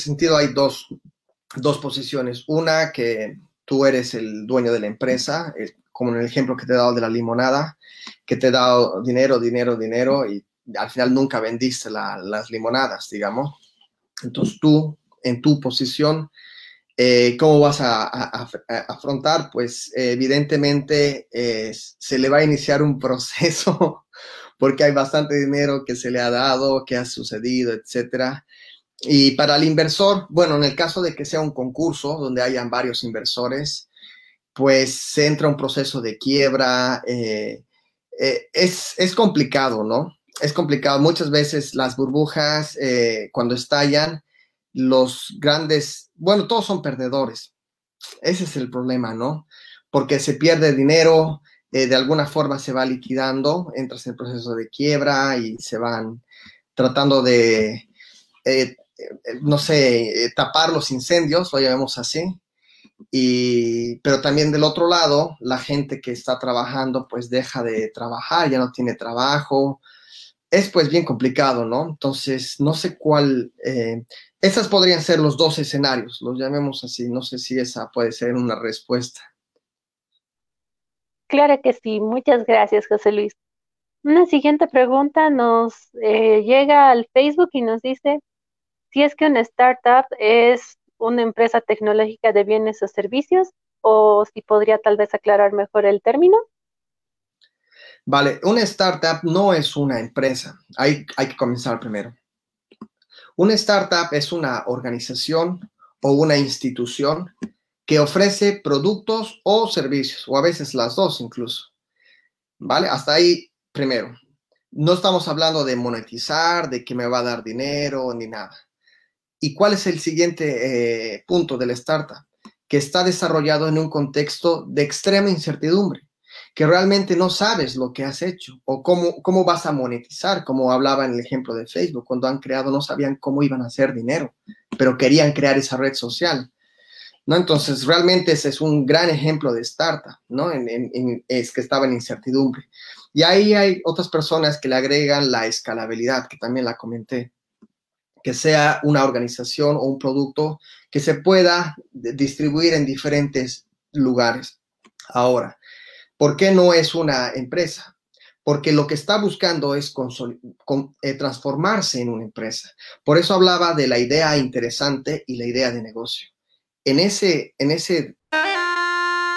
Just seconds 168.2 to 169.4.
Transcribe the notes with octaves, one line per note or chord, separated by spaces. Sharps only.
D#4
G4
F4
F4